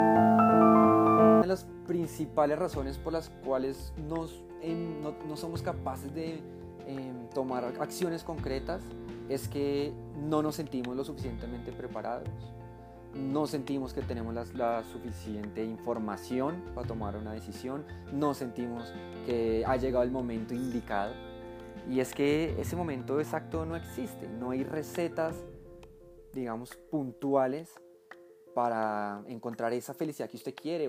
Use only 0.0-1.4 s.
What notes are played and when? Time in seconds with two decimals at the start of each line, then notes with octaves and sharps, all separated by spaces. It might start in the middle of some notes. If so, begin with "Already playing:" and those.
Already playing: A2 E3 A3 G5 A5
0.15 A2 F5
0.39 E6
0.49 E3 A3
0.61 D6
0.75 C6
0.83 A2 D6
1.06 D6
1.17 E3 A3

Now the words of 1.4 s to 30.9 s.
de las principales razones por las cuales em, no, somos capaces de em, tomar acciones concretas es que no nos sentimos lo suficientemente preparados, no sentimos que tenemos la, suficiente información para tomar una decisión, no sentimos que ha llegado el momento indicado. Y es que ese momento exacto no existe, no hay recetas, digamos, puntuales para encontrar esa felicidad que usted quiere